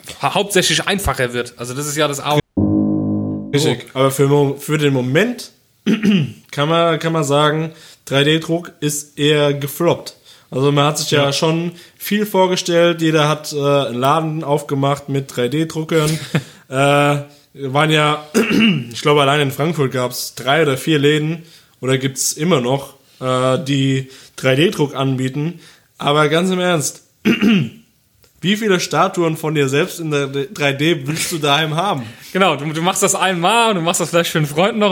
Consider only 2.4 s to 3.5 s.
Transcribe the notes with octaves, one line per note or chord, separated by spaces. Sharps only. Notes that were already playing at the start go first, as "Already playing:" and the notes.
G#1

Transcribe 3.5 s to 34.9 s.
Richtig. Aber für, für den Moment kann man, kann man sagen, 3D-Druck ist eher gefloppt. Also man hat sich ja, schon viel vorgestellt. Jeder hat äh, einen Laden aufgemacht mit 3D-Druckern. äh, waren ja, ich glaube, allein in Frankfurt gab es drei oder vier Läden oder gibt's immer noch, äh, die 3D-Druck anbieten. Aber ganz im Ernst, wie viele Statuen von dir selbst in der 3D willst du daheim haben? Genau, du, du machst das einmal und du machst das vielleicht für einen Freund noch